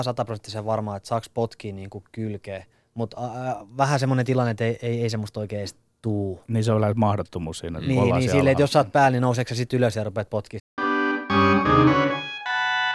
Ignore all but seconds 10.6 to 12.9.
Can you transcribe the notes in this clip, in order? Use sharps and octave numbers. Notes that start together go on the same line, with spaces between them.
B3 D4 G4
G2 G3 C#4 G#5 C#6 D#6
D#2 C3 D4 D#4 G#4
D3 C#4 F#4 B4 C#5
G#5
F#5 A5 B5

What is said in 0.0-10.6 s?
sataprosenttisen varma, että saaks potkia niin kuin kylkeä, mutta vähän semmoinen tilanne, että ei, ei, ei semmoista oikein tuu. Niin se on lähes mahdottomuus siinä. että Niin, niin silleen, että jos sä oot päällä, niin nouseeko sitten ylös ja rupeat potkimaan